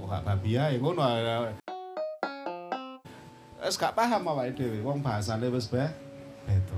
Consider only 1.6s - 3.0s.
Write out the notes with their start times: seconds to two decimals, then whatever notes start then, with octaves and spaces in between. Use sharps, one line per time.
1.68 F#4
1.97 D#5
2.23 C#4
2.46 F3
2.72 C4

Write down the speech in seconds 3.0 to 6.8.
Wis gak paham awake dhewe, wong bahasane wis beda.